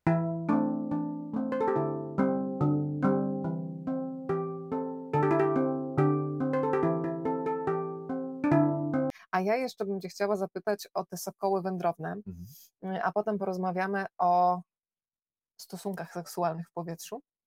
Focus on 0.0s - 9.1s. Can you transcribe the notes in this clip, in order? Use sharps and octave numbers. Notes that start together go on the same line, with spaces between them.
E3 E4
A3 C4 D4
E3 D4
A3 C4
C5
A4
G4
D3 E4
G3 C4
D3
G3 C4
E3
C4
E3 G4
C4 A4
D3 A4
G4
E4
G4
C4
D3 G4
C4
C5
A4
G4
E3 E4
E4
C4 A4
A4
E3 G4
C4
D4
D3 E4
C4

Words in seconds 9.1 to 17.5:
A ja jeszcze bym Cię chciała zapytać o te sokoły wędrowne, mhm. a potem porozmawiamy o stosunkach seksualnych w powietrzu.